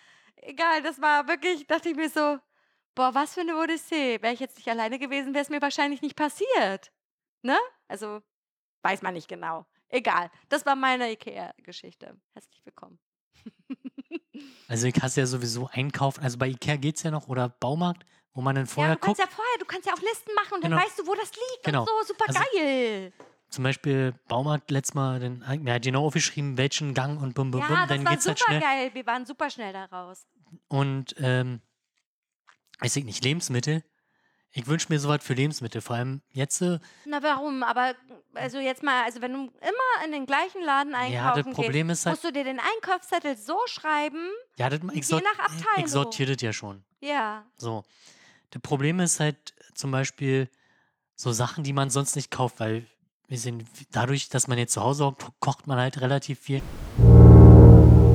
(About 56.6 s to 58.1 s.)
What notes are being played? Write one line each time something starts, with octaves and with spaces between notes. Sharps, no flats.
A#1 D#2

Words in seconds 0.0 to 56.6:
Egal, das war wirklich, dachte ich mir so, boah, was für eine Odyssee. Wäre ich jetzt nicht alleine gewesen, wäre es mir wahrscheinlich nicht passiert. Ne? Also, weiß man nicht genau. Egal, das war meine Ikea-Geschichte. Herzlich willkommen. Also ich hasse ja sowieso einkaufen. Also bei Ikea geht's ja noch oder Baumarkt, wo man dann Ja, vorher du kannst guckt. ja vorher, du kannst ja auch Listen machen und dann Genau. weißt du, wo das liegt Genau. und so, super Also- geil. Zum Beispiel Baumarkt letztes Mal, dann hat mir genau aufgeschrieben, welchen Gang und bum bum Ja, bum, das dann war geht's halt super schnell. geil. Wir waren super schnell da raus. Und ähm, weiß ich nicht, Lebensmittel. Ich wünsche mir sowas für Lebensmittel. Vor allem jetzt, äh, Na warum? Aber also jetzt mal, also wenn du immer in den gleichen Laden ja, einkaufen das Problem gehst, ist halt, musst du dir den Einkaufszettel so schreiben, ja, das, ich, je nach Abteilung. ich sortiere das ja schon. ja. So. Das Problem ist halt zum Beispiel so Sachen, die man sonst nicht kauft, weil wir sind dadurch, dass man jetzt zu Hause hockt, kocht man halt relativ viel.